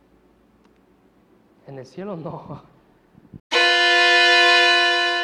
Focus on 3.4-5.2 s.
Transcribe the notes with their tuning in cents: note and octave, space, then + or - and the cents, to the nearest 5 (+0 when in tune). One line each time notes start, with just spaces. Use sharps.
F4 +0 B4 +10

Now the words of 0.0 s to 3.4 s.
en el cielo no,